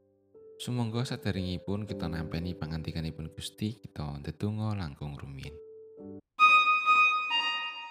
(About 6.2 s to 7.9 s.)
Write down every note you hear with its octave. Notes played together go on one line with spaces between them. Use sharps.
D#6
D#6
A#5